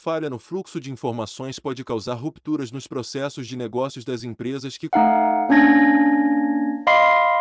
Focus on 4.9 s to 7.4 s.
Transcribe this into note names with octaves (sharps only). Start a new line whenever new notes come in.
A3 D#4 F5 F#5
A#3 C#4 D4 G#6 A#6
D#5 F5 B5 C6 D6 C7